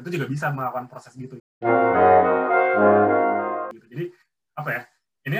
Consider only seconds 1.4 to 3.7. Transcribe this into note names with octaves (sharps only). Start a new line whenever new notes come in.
A#2 C4 F#4 A#4 F5
F#2 D#4 G#4 D#5 F#5
C4 F#4 A#4 D#5
F#4 C5 F5
G#2 C#4 F4 G#4 C5
C4 F#4 A#4 F5
F4 C5 D#5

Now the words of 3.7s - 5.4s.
gitu. Jadi apa ya ini